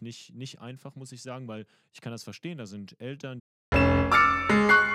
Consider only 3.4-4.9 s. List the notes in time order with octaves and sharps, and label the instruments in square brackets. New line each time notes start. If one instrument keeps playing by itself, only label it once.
[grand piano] F1 C#4 E7
D6 E6 F6 A6 C#7
G#3
C#6 F#6 C7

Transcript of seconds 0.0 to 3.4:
nicht, nicht einfach, muss ich sagen, weil ich kann das verstehen. Da sind Eltern,